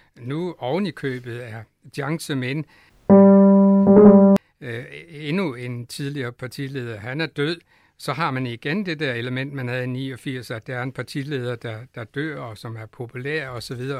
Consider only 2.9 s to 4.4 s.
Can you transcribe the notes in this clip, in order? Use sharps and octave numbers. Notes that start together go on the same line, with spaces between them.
G3
G3
G#3
G3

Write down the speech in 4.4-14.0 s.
øh, endnu en tidligere partileder, han er død, så har man igen det der element, man havde i 89, at der er en partileder, der, der dør, og som er populær og så videre.